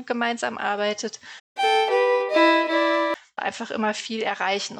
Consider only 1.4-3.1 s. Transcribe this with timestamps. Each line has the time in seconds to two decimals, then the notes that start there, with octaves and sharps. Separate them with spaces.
1.58 A4 G5
1.89 G4 B4
2.30 E4 D#5
2.68 E4 D5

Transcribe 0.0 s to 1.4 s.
gemeinsam arbeitet,